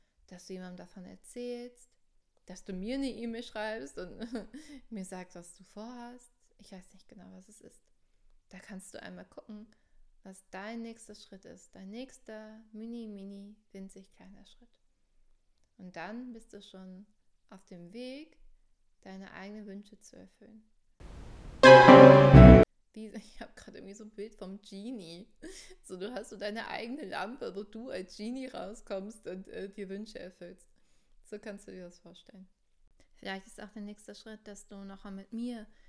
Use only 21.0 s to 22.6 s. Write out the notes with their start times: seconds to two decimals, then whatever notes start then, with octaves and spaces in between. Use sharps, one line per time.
21.63 C3 F#4 C5 G#5 B5
21.88 C#3 G3 C4 C#5 D5
22.33 B1 F#4 A4 E5